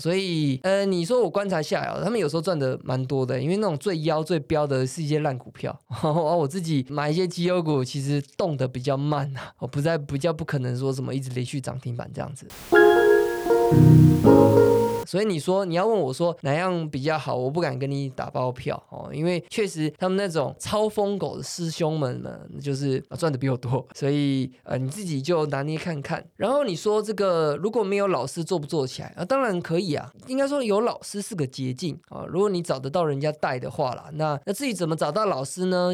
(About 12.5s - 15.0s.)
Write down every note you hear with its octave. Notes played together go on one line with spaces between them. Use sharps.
F4 G#4 F6 G#6
A#4
F4 A#4
F#2 B2 D#3
A2 C#4 G#4 A#4 C5
A#4